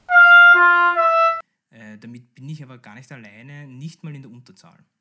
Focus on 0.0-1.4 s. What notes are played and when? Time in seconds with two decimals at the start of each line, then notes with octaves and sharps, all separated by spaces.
0.11 F5
0.55 F4
0.96 E5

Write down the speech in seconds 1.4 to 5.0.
Äh, damit bin ich aber gar nicht alleine, nicht mal in der Unterzahl.